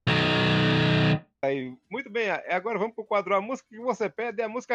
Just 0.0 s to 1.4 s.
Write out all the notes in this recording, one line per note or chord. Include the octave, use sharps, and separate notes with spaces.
B1 D#3